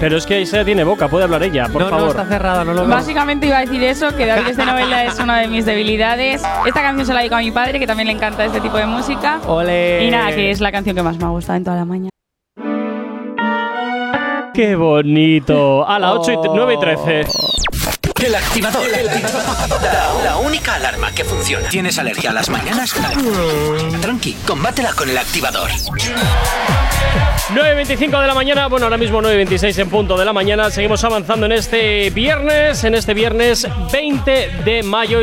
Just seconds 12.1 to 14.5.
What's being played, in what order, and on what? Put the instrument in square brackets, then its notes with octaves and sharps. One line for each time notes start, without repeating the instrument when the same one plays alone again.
[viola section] A3 B3 D4
[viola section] A3 D5 [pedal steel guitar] A#4
[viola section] B3 F#5
[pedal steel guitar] C#4 D4 D5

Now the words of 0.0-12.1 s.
Pero es que Isea tiene boca, puede hablar ella, por no, no, favor. está cerrada, no lo veo. Básicamente iba a decir eso, que David de novela es una de mis debilidades. Esta canción se la dedico a mi padre, que también le encanta este tipo de música. Ole. Y nada, que es la canción que más me ha gustado en toda la mañana.